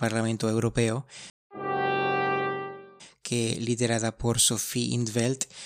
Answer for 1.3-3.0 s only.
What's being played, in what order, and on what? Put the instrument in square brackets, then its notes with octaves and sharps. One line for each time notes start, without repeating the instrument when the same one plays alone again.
[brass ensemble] F#1 G#2 F#3 F#4 G4